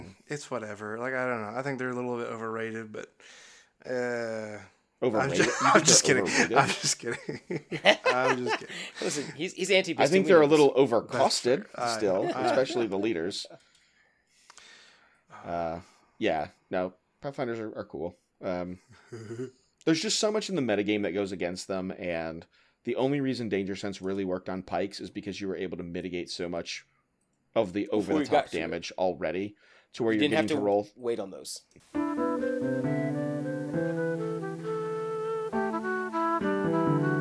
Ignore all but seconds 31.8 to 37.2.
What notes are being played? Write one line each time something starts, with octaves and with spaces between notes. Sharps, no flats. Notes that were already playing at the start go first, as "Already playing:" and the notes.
D4 E4
B3 E4
B3 C5
C3 C5
D3 E5
D5
C5
D5
E3 C5
B4
A4
G4
G4
A4
A3 G4
E4
F#4
E4
G3 D4
E3
E4
D3
F#4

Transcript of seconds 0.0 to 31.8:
wrong. It's whatever. Like I don't know. I think they're a little bit overrated, but uh, I'm Overrated. just, I'm just kidding. overrated? I'm just kidding. I'm just kidding. Listen, he's he's anti. I think they're a little overcosted fair. I still, know. I- especially the leaders. Uh, yeah, no, Pathfinders are, are cool. Um, there's just so much in the metagame that goes against them, and the only reason Danger Sense really worked on Pykes is because you were able to mitigate so much of the over the top to damage already to where You you're didn't have to to roll wait on those.